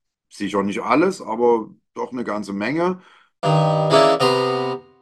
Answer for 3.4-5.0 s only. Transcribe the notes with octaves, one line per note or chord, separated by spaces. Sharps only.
G2 D#3
E3 G#3 A#3 C#4 D4 E4
C3 B3 A#5 C6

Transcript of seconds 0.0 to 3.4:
Sicher nicht alles, aber doch eine ganze Menge.